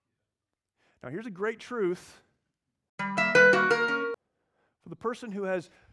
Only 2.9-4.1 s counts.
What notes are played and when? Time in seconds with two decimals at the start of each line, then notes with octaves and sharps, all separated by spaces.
2.99 G3
3.17 A#3 E5
3.35 G3 B4
3.53 A#3 F#4
3.70 A#3 A#4
3.88 C#4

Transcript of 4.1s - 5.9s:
for the person who has